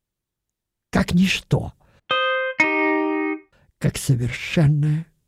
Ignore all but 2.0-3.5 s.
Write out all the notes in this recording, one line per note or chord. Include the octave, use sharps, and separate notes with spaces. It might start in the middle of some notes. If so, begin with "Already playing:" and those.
C5 D#6
D#4 G4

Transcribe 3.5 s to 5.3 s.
как совершенное